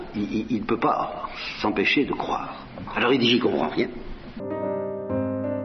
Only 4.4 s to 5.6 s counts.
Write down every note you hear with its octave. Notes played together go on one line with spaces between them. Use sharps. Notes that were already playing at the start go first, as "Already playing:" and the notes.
Already playing: G#2 G3 C4 D4
D#4
G3 D4
G#2 C4
D4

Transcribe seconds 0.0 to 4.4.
il ne peut pas s'empêcher de croire. Alors il dit j'y comprends rien,